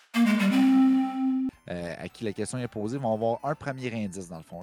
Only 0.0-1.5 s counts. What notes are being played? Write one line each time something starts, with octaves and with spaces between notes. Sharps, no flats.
A#3
G#3
G3
C4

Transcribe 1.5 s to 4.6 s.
euh, à qui la question est posée vont avoir un premier indice dans le fond.